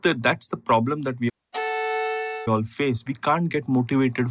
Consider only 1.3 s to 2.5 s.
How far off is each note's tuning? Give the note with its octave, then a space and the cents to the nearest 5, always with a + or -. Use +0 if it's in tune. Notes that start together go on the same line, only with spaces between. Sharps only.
A4 +0 F#5 +10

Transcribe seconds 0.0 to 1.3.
that that's the problem that we